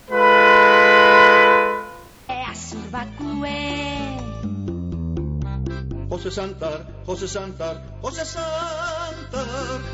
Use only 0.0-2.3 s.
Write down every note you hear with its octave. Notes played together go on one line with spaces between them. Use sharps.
G#3 F4 A4 B4 B5